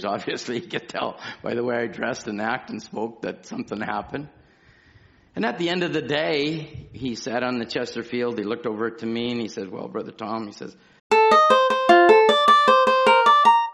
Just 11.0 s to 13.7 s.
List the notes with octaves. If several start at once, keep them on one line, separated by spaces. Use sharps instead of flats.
A4
D#5
C5
C5
F4
A4
D5
D5
C5
C5
A#4
D5
A#5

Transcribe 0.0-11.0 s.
Obviously, you could tell by the way I dressed and act and spoke that something happened. And at the end of the day, he sat on the Chesterfield. He looked over to me and he said, well, Brother Tom, he says,